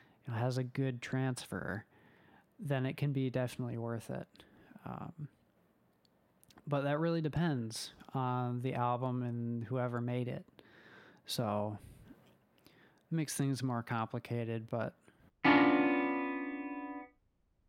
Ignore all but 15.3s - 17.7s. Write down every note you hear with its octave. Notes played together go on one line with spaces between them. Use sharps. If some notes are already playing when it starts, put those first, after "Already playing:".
B3 C#4 D4 F4